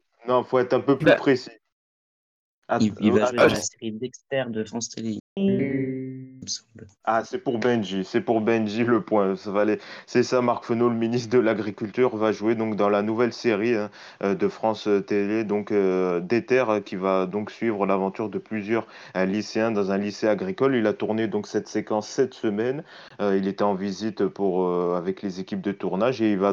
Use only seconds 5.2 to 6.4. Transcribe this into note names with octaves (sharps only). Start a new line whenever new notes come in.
G3
B2
C#3
C3